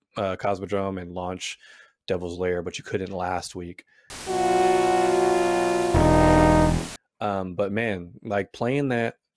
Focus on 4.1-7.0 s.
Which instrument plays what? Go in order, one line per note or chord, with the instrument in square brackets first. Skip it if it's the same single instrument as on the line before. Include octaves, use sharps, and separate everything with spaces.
[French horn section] B2 F#3 F4 [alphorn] F#4
[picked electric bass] E1 [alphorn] G2 [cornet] D#4